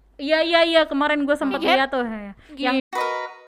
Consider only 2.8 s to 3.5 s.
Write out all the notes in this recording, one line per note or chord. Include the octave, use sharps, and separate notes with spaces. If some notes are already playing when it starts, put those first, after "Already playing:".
F#4 A#4 B4 D#5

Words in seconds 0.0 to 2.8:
Iya iya iya, kemarin gue sempat Iya. lihat tuh yang